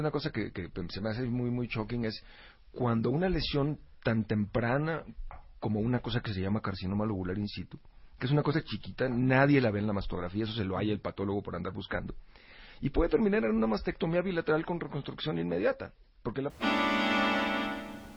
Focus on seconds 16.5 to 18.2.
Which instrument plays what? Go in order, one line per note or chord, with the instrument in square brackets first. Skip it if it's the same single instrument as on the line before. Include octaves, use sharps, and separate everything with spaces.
[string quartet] G#3 A#3 C#4 D4 E4 G4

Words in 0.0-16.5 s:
una cosa que, que se me hace muy, muy shocking es cuando una lesión tan temprana como una cosa que se llama carcinoma lobular in situ, que es una cosa chiquita, nadie la ve en la mastografía, eso se lo haya el patólogo por andar buscando. Y puede terminar en una mastectomía bilateral con reconstrucción inmediata, porque la